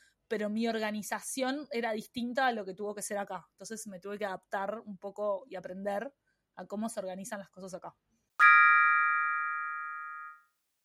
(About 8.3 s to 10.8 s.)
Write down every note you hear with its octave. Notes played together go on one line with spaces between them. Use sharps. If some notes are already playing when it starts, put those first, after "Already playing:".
D#6 F6 G#6 A#6 B6 D7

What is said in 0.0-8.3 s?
pero mi organización era distinta a lo que tuvo que ser acá. Entonces me tuve que adaptar un poco y aprender a cómo se organizan las cosas acá.